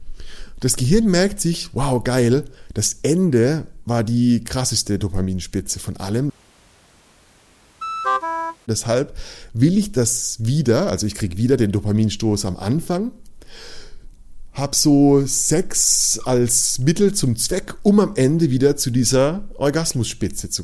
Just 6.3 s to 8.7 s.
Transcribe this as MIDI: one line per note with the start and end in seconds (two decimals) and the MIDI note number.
7.82 8.04 88
8.05 8.16 67
8.05 8.16 72
8.22 8.49 64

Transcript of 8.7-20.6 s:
Deshalb will ich das wieder, also ich krieg wieder den Dopaminstoß am Anfang habe so Sex als Mittel zum Zweck, um am Ende wieder zu dieser Orgasmusspitze zu